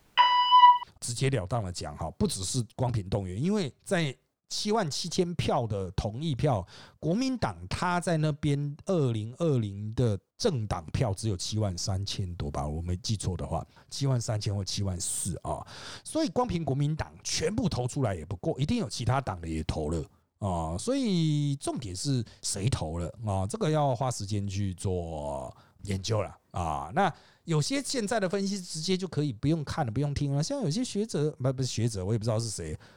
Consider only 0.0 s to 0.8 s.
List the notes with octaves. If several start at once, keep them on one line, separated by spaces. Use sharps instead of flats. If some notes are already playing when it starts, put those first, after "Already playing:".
B5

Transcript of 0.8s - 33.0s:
直截了当的讲哈，不只是光凭动员，因为在七万七千票的同意票，国民党他在那边二零二零的政党票只有七万三千多吧，我没记错的话，七万三千或七万四啊，所以光凭国民党全部投出来也不够，一定有其他党的也投了啊，所以重点是谁投了啊？这个要花时间去做研究了啊。那有些现在的分析直接就可以不用看了，不用听了，像有些学者不不是学者，我也不知道是谁。